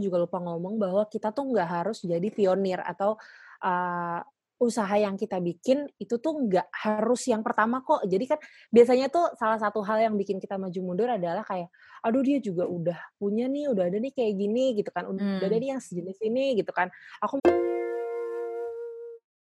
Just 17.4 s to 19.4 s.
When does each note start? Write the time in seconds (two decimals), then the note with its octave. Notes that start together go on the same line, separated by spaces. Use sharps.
17.45 F4 A#4 C5 F5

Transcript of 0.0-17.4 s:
juga lupa ngomong bahwa kita tuh nggak harus jadi pionir atau uh, usaha yang kita bikin itu tuh nggak harus yang pertama kok. Jadi kan biasanya tuh salah satu hal yang bikin kita maju mundur adalah kayak, aduh dia juga udah punya nih, udah ada nih kayak gini gitu kan, udah hmm. ada nih yang sejenis ini gitu kan. Aku